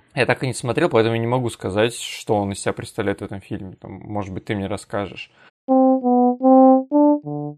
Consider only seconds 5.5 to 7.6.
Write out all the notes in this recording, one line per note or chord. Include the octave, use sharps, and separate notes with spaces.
C4
B3
C4
D4
D3